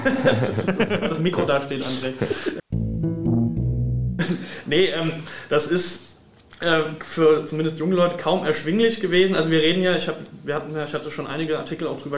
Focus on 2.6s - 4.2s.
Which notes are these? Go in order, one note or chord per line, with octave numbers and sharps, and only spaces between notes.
A1
E3
A#2
B1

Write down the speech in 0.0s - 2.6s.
das, ist, das Mikro da steht, André.